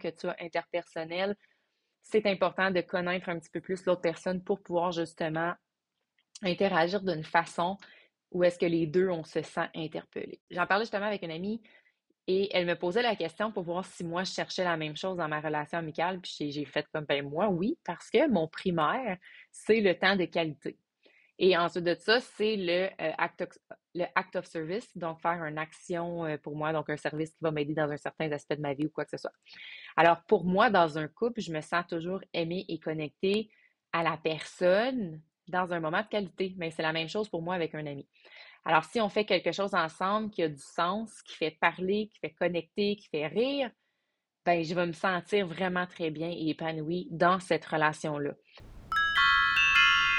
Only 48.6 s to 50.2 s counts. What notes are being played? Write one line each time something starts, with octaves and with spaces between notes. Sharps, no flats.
E6 G#6
C#6 F6 G6 A6 B6 G7
G6 E7 F7
F6 A6 C7 D#7 F#7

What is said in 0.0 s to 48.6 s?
que tu as interpersonnelles, c'est important de connaître un petit peu plus l'autre personne pour pouvoir justement interagir d'une façon où est-ce que les deux, on se sent interpellés. J'en parlais justement avec une amie et elle me posait la question pour voir si moi, je cherchais la même chose dans ma relation amicale. Puis j'ai fait comme, ben moi, oui, parce que mon primaire, c'est le temps de qualité. Et ensuite de ça, c'est le, euh, act of, le act of service, donc faire une action euh, pour moi, donc un service qui va m'aider dans un certain aspect de ma vie ou quoi que ce soit. Alors pour moi, dans un couple, je me sens toujours aimée et connectée à la personne dans un moment de qualité. Mais c'est la même chose pour moi avec un ami. Alors, si on fait quelque chose ensemble qui a du sens, qui fait parler, qui fait connecter, qui fait rire, ben, je vais me sentir vraiment très bien et épanouie dans cette relation-là.